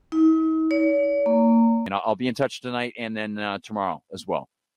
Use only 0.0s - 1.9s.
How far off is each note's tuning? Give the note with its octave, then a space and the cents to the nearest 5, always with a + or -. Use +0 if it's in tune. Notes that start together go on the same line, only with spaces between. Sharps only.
D#4 +45
C#5 +45
A#3 -25